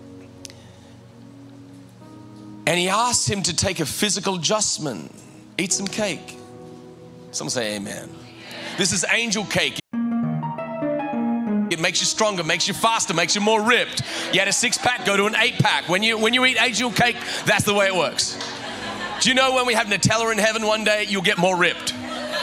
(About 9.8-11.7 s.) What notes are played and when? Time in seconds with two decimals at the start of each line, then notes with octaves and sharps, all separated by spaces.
9.93 A#3
10.11 A#3
10.23 D#3
10.43 A#5
10.58 E5
10.82 D4
10.99 G#5
11.13 A#3
11.47 G#3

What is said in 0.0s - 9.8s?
And he asks him to take a physical adjustment, eat some cake. Someone say, Amen. This is angel cake.